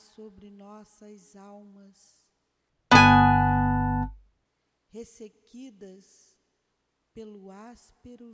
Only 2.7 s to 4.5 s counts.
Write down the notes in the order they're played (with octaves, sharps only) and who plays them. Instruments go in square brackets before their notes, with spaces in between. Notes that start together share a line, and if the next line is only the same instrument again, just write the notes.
[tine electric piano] G1 A5 F#6 [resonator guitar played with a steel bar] B3 G#5